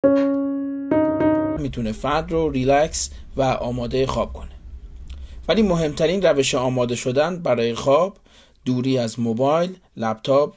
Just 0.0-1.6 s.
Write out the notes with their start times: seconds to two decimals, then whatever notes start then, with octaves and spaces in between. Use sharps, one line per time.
0.04 C#4
0.91 D#4
1.20 D#4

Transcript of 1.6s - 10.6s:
می‌تونه فرد رو ریلکس و آماده خواب کنه. ولی مهمترین روش آماده شدن برای خواب دوری از موبایل، لپتاپ